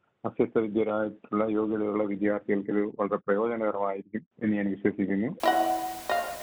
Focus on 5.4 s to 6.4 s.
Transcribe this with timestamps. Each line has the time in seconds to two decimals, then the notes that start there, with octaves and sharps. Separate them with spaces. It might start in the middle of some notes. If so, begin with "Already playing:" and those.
5.43 E4 D#5 F#5
6.09 D#5 F5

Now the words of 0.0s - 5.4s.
അസ്വസ്ഥ വിദ്യരായിട്ടുള്ള യോഗ്യതയുള്ള വിദ്യാർത്ഥികൾക്ക് ഇത് വളരെ പ്രയോജനകരമായിരിക്കും എന്ന് ഞാൻ വിശ്വസിക്കുന്നു.